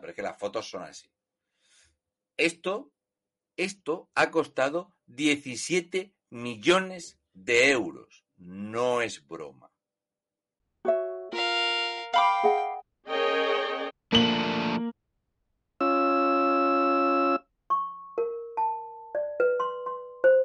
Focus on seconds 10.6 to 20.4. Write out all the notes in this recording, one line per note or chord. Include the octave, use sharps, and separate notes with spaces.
F#4 C#5 E5
F4 A#4 F5
F5 G5 B5 D6
G#4 D#5 F#5
C#4 G#4 A#4 C#5 D#5 G5
F3 A3 A#3 D4 F#7
C#4 F4 E6
C#6
A#4
A5
D5
B4
C6
C6
C5